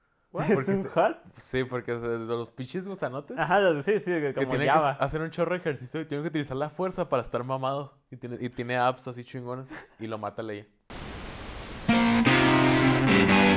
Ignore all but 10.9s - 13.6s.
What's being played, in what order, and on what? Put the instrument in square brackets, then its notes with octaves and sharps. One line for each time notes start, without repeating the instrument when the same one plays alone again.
[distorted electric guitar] A#3 C5
[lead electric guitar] C3 [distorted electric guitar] D#4 F4
[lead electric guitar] A2 G3
[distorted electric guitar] E2 G#5 [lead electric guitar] G2